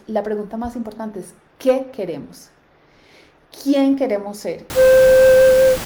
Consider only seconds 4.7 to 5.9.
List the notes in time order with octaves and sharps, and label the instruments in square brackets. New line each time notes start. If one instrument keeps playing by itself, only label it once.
[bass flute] C5